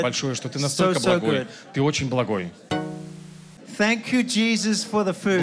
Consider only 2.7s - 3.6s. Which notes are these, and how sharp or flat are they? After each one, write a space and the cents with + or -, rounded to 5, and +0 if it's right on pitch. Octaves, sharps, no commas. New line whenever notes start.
D#3 +0 F#3 -10 F#5 +0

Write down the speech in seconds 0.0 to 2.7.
большое, что ты So, настолько so благой. good. Ты очень благой.